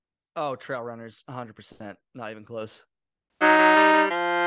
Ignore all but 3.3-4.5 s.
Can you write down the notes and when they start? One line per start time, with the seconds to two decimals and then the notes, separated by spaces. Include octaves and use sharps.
3.41 F#3 D#4
3.58 F#3
3.76 G3
3.93 G3
4.10 F3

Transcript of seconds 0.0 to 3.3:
Oh, trail runners, 100%. Not even close.